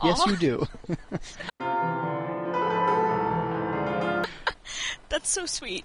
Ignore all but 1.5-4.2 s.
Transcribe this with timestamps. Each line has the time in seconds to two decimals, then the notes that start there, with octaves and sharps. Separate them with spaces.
1.60 C3 F4
1.82 E3
2.03 D3
2.24 F3
2.45 F3
2.54 B4
2.62 A4
2.67 G#2 B4
2.88 B2 A4
3.09 C2
3.30 E3
3.51 G#2
3.72 D3 G#4
3.86 F4
3.94 F3
4.01 F4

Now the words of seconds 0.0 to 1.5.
Yes, you do.